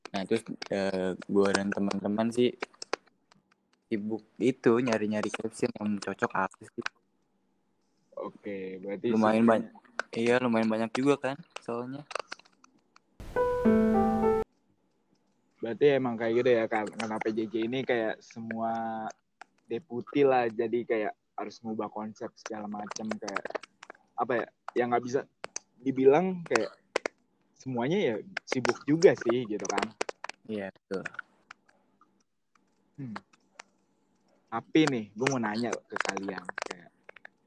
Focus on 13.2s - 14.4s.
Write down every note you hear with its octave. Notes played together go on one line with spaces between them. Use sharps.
B4
A3
G4
A4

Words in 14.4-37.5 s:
Berarti emang kayak gitu ya kan karena PJJ ini kayak semua deputi lah jadi kayak harus ngubah konsep segala macam kayak apa ya yang nggak bisa dibilang kayak semuanya ya sibuk juga sih gitu kan. Iya betul. tapi nih gue mau nanya ke kalian kayak